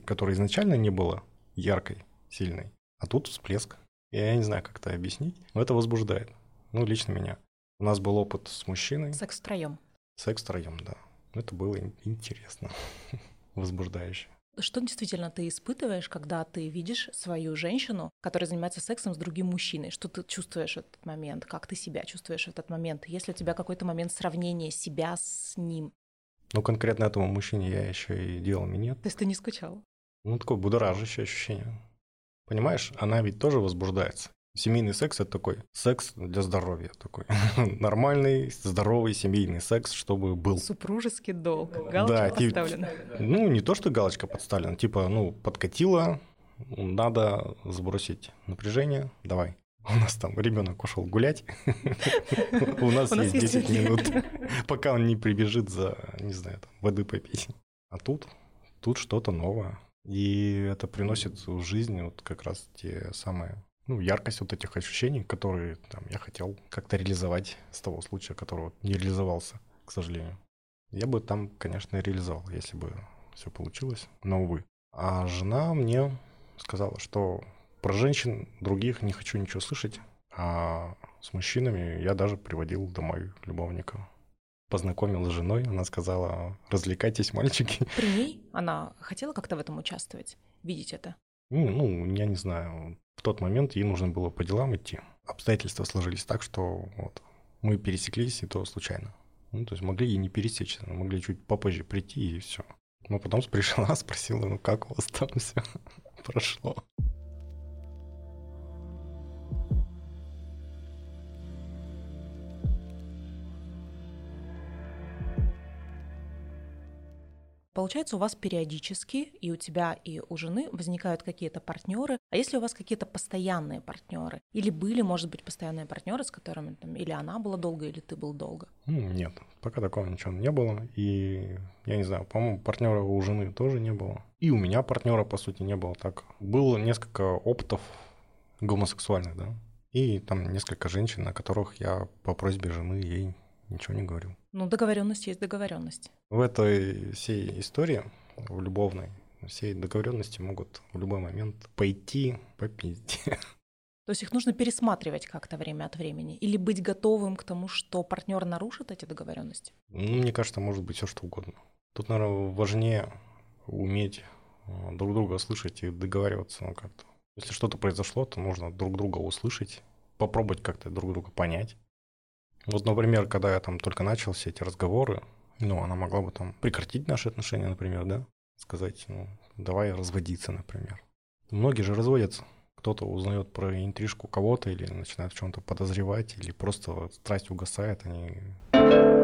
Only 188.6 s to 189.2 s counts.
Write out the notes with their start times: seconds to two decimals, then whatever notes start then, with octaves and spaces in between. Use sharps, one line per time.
188.73 D3 A3 C4 C5 E5
188.91 B4 D5